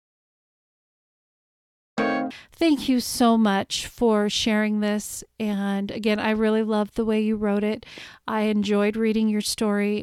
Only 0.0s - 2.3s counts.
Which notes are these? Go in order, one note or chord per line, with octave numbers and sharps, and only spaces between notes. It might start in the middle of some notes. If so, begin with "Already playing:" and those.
D#3 A3 C4 C#5 F5 G5